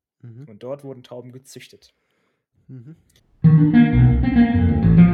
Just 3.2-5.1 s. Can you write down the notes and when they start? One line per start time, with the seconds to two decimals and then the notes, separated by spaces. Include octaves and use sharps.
3.44 D#3
3.58 D4
3.73 A#3
3.93 B1
4.10 C2
4.23 C4
4.36 A#3
4.54 F2
4.69 D2
4.83 A1
4.97 F3